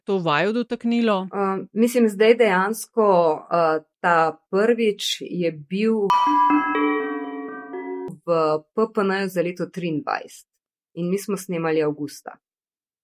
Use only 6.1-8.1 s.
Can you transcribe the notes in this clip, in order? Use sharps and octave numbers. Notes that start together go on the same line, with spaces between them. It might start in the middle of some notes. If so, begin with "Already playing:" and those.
Already playing: B5 D6
D4
D4
A4
C#4
A4
C#4
F#4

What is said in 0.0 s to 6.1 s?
to vajo dotaknilo? Uh, mislim, zdaj dejansko uh, ta prvič je bil